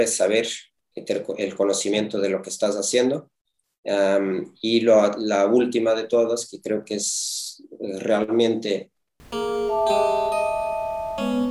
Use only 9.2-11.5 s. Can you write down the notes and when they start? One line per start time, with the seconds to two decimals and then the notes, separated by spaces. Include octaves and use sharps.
9.33 A#3 G#4
9.68 E5 A5 D6
9.87 G#3 G4
10.32 D#5
11.18 G#3 B3 C#4 B4